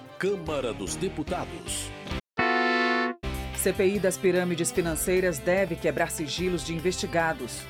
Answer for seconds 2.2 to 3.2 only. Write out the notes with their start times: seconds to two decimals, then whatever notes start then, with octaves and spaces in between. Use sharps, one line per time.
2.39 B3 F4 F#4 A4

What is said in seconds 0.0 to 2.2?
Câmara dos Deputados.